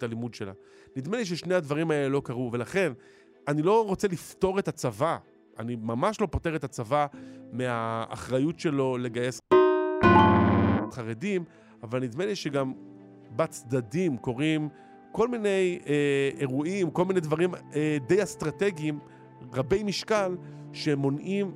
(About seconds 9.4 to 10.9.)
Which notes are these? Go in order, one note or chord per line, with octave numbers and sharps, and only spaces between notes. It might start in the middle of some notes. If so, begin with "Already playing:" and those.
D#4 F#4
F#2 A2 F4 B4
D#4 C#6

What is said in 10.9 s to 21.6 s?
חרדים, אבל נדמה לי שגם בצדדים קורים כל מיני אה, אירועים, כל מיני דברים אה, די אסטרטגיים, רבי משקל, שמונעים